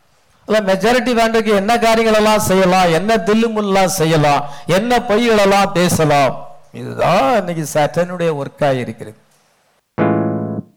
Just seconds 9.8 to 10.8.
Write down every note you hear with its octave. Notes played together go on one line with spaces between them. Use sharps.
A2 E3 G#3 C#4 F4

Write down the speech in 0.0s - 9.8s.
அல்ல மெஜாரிட்டி வேண்டதுக்கு என்ன காரியங்கள் எல்லாம் செய்யலாம் என்ன தில்லுமுல்லாம் செய்யலாம் என்ன பொய்களெல்லாம் பேசலாம். இதுதான் இன்னைக்கு சேட்டனுடைய ஒர்க்காக இருக்கிறது.